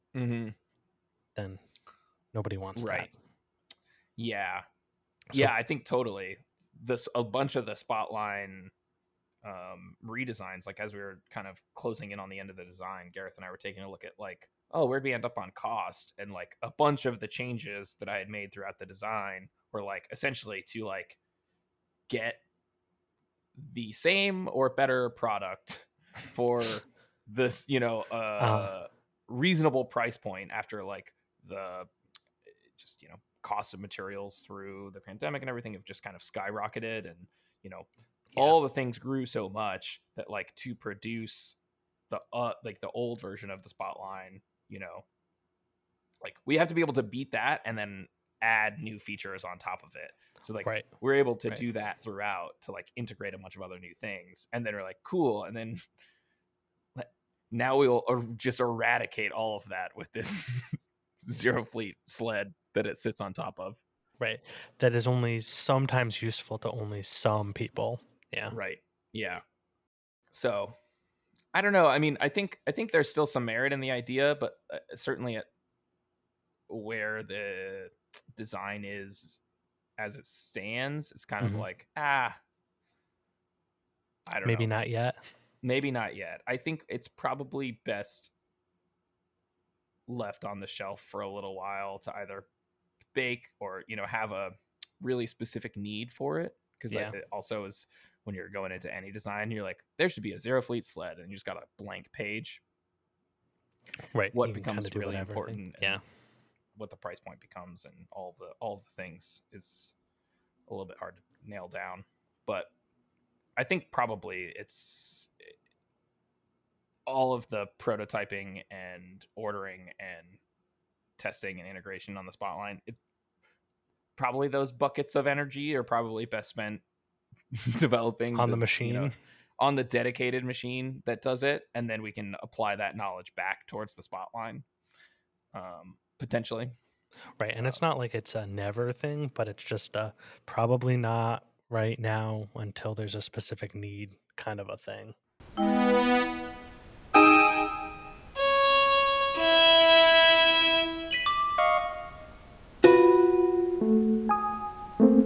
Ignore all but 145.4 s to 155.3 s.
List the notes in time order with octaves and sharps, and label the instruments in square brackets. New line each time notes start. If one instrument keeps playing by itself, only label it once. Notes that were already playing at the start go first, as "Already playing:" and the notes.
[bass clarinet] G#3 [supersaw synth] B3 [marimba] E4 G5
[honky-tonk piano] D#4 G#4 G5 [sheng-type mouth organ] D#6 E6
[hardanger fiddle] C#5
E4 E5
[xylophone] B6 D#7 F#7
D6
[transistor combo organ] D#5 F5 C#6
[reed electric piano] F4 [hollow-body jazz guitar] F#4 B4
[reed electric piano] A3
G#5 D#6
A3 A#3 C4